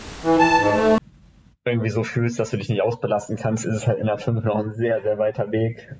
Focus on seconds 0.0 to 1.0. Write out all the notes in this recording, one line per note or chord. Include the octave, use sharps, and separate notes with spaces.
E3
A5
G#2
A3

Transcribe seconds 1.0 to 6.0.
irgendwie so fühlst, dass du dich nicht ausbelasten kannst, ist es halt in der 5 noch ein sehr, sehr weiter Weg.